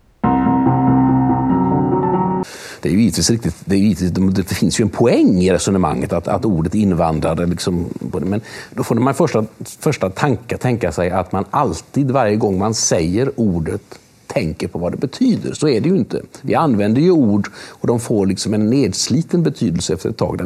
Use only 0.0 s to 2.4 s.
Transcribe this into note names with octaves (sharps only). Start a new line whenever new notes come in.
C2 C6
C2
C3
C2
C3
C3
F#2 A#5
D3
F#3
A5
F#3 A#5